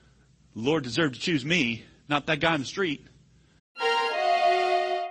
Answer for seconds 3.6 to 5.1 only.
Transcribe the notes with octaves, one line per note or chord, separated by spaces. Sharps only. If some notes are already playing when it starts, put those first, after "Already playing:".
A#4 G5 A#5 C6 F6 G#6
F#4 D#5 F5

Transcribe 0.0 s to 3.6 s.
The Lord deserved to choose me, not that guy on the street.